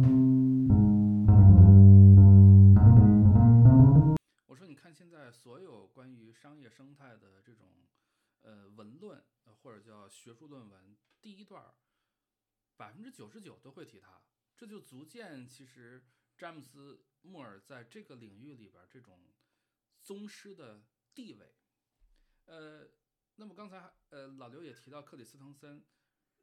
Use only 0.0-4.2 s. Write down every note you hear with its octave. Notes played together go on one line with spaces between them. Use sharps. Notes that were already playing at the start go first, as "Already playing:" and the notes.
Already playing: C3
G#2
G#2
G2
F2
G2
G2
G#2
A#2
G#2
G#2
A#2
C3
C#3
D#3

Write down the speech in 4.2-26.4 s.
我说你看现在所有关于商业生态的这种。呃，文论呃或者叫学术论文，第一段百分之九十九都会提它，这就足见其实詹姆斯·穆尔在这个领域里边这种宗师的地位。呃，那么刚才呃老刘也提到克里斯滕森，